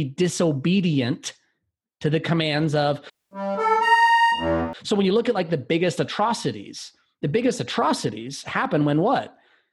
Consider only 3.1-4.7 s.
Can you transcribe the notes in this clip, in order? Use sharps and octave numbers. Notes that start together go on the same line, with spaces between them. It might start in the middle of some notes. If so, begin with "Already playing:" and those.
G3
A4
A#5
E2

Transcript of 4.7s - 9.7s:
So when you look at like the biggest atrocities, the biggest atrocities happen when what?